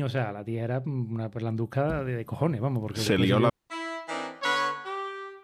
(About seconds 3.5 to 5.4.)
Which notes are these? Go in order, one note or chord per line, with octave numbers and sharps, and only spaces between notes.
E4
E3 C4 D4 D#4 A#4
D3 B3 B4 C#5
G4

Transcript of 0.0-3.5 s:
o sea, la tía era una perlanduzca de, de cojones, vamos, porque Se lió la